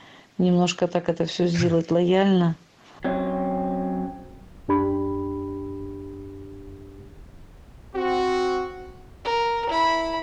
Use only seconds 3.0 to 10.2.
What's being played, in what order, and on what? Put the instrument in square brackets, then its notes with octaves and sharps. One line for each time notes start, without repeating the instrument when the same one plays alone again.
[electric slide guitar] F#3 C4 C#4
[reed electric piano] F#2 D4 G4 B5
[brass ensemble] C4 F#4
[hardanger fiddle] A#4
E4 B5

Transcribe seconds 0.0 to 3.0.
немножко так это все сделать лояльно,